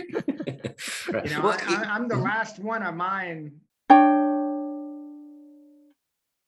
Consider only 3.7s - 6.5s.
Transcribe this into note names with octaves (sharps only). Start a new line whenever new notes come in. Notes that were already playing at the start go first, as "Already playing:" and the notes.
D4 C#5 G5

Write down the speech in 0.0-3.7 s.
you know, I, am the last one of mine.